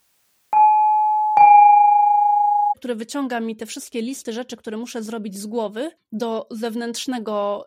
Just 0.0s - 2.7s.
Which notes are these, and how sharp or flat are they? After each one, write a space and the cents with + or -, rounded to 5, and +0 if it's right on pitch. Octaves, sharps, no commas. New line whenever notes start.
G#5 +45
G#5 -10